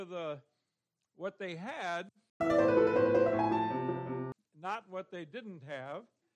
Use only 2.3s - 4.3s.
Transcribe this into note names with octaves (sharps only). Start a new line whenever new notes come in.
E3 E5
D5
A2 C5
B4
F3 A4
B4
A2 C5
B4
F3 C5
E5
A2
G#5
F3 A5
C3
F3
C3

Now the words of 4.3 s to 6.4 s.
not what they didn't have,